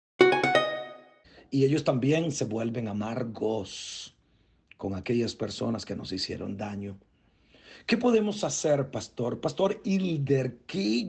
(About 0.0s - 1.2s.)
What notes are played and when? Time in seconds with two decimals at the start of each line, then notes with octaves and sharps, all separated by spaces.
0.21 F#4
0.32 G#5
0.43 F#5
0.55 D#5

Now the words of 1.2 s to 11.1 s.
y ellos también se vuelven amargos con aquellas personas que nos hicieron daño. ¿Qué podemos hacer, pastor? Pastor Hilder, ¿qué